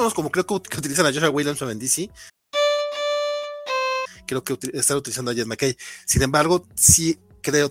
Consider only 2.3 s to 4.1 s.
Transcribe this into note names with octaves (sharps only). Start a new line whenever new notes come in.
D5
D5
C5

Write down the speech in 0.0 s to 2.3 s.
menos como creo que, utilizan a Joshua Williams en DC,